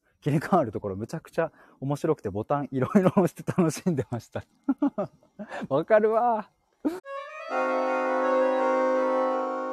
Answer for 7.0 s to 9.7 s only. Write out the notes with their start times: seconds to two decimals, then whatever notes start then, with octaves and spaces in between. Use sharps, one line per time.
7.05 C#5
7.16 D5
7.28 D#5
7.39 E5
7.50 C4 D#4 F#4 A4 D#5 F5
7.68 E5 F#5
7.86 D#5 F5
8.04 A4 B4
8.22 C#5
8.31 C5
8.40 B4 C#5
8.58 A#4 C5
8.94 A4 B4
9.30 A#4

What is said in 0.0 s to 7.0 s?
切り替わるところ、むちゃくちゃ面白くてボタンいろいろ押して楽しんでました。わかるわ。